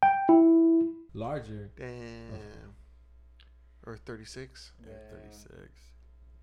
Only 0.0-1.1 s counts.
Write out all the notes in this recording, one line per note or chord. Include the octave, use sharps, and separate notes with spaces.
G5
E4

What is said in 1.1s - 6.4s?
larger. Damn. Earth 36. Yeah. Thirty six.